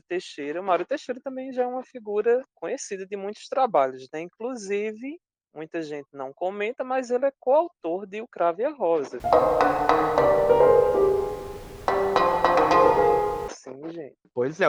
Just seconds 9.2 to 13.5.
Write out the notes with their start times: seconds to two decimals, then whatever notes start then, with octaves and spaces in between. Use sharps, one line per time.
9.24 F5
9.33 D#3 C5 D#5
9.61 D3
9.89 D#3
10.18 G3 A#4 D5
10.50 A#4
10.60 G#4 C5
10.94 G4
11.03 G#4
11.88 G3 G4
12.16 F3
12.44 F3
12.57 D#3
12.71 F3 G#4
12.85 A#4
12.96 G#4